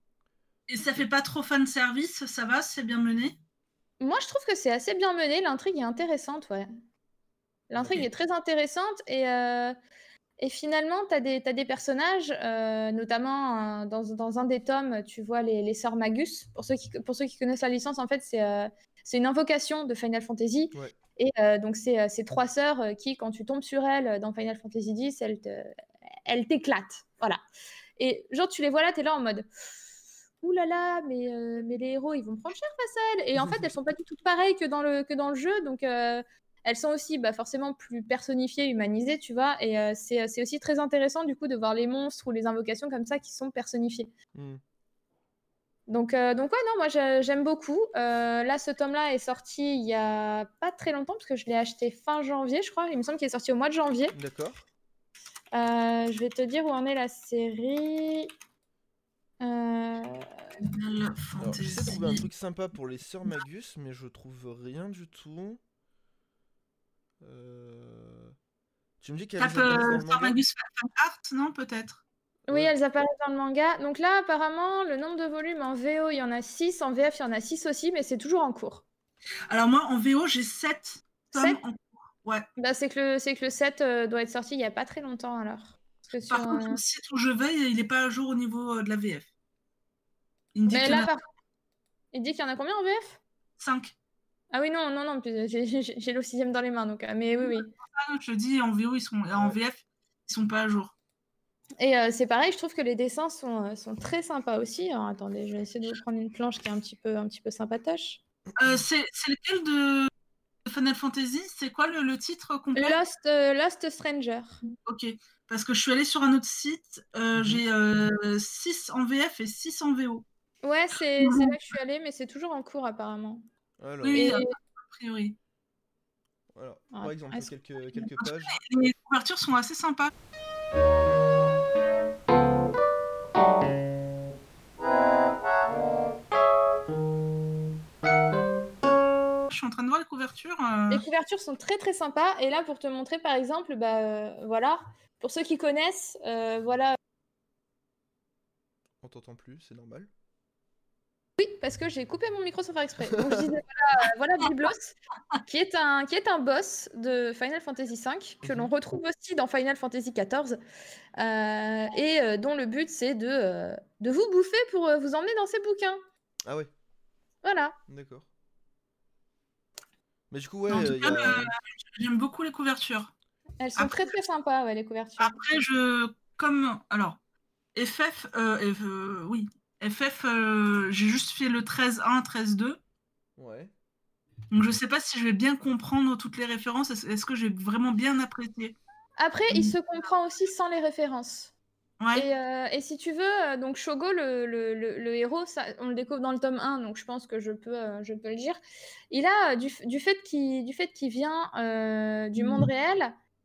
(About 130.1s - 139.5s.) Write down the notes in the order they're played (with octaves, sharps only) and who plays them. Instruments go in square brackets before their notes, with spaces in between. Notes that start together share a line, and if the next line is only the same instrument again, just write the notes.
[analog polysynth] D#5
[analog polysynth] D#2 D#4 [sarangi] C#5
[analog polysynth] D#3
A3 D#4
[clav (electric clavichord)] C#2 F3 B3 A4 C5
B4 D5
F#3 G3 A3 D#4 F#4
C#3
[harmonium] B2 C4 E4 G#4 B4 A#5
G#4 C#5 E5 F#5 A5 A#5
B2 D3 A#3
[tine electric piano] G#4 C#5 E5
D#3
D#3 E5 F#5 C#7
G3 C5
[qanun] C#4